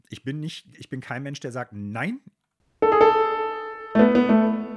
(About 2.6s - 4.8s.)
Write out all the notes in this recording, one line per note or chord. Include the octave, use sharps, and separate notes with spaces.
A4
G#4
A4
A3
B3
B3
A3